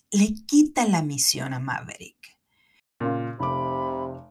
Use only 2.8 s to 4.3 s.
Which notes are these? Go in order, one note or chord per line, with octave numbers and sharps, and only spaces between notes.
A#2 C#3 F4
F1 C3 B5 D6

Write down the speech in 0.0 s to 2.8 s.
le quita la misión a Maverick.